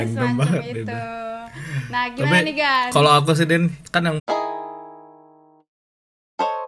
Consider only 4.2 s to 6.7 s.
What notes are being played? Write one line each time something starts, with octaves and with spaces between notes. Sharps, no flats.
D#3 E4 G#4 D#5 A#5
A4 C5 C#5 D#5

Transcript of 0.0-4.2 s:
Random semacam banget itu itu. nah gimana Tapi nih Gan kalau aku sih Din, kan yang